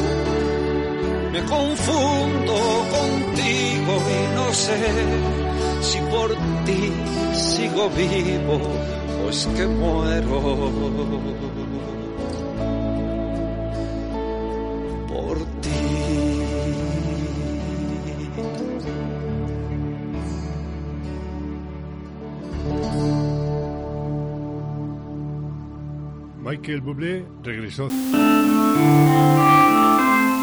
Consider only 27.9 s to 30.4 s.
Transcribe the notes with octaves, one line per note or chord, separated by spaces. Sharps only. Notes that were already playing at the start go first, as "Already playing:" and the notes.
Already playing: C4
A3 D4
A3
D3 E4
C4
D4 G4
A3
C4 C5